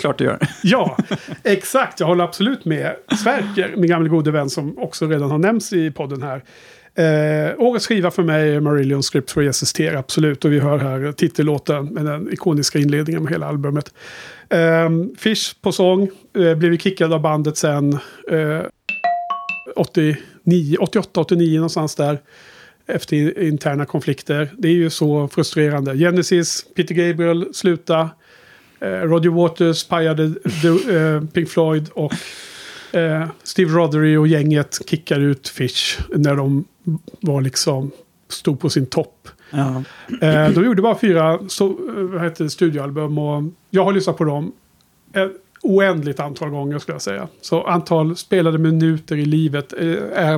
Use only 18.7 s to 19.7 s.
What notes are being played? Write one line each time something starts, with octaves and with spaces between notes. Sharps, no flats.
E7
F5
C#6
E7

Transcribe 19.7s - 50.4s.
88, 89 någonstans där. Efter interna konflikter. Det är ju så frustrerande. Genesis, Peter Gabriel, sluta. Eh, Roger Waters pajade eh, Pink Floyd och eh, Steve Rothery och gänget kickar ut Fish när de var liksom stod på sin topp. Ja. Eh, de gjorde bara fyra så, heter studioalbum och jag har lyssnat på dem ett oändligt antal gånger skulle jag säga. Så antal spelade minuter i livet eh, är